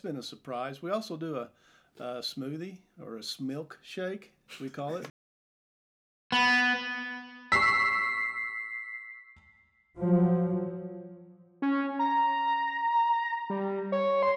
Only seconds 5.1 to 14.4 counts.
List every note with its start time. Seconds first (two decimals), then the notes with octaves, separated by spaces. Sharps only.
6.32 B3
7.52 C#6 E6 B6 C7
9.97 F3 F#3
11.62 C#4
11.99 A#5
13.50 G3
13.92 C#5
14.23 C6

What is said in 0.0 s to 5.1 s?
been a surprise. We also do a, a smoothie or a smilk shake, we call it,